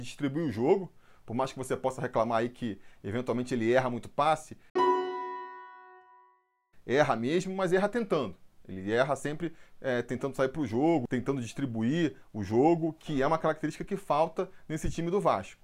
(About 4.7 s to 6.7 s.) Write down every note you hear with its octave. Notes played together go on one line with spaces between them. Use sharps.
F#4 B5